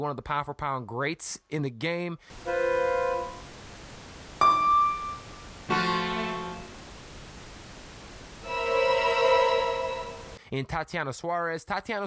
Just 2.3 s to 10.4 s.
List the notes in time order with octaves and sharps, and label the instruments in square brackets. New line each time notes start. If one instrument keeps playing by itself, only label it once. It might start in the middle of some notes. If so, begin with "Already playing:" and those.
[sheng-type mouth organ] F4 B4 C5
[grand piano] D6
[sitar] F3 F4 F#4 [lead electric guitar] A3
[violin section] A#4 C5 C#5 E5 B5 E6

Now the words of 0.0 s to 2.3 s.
one of the pound for pound greats in the game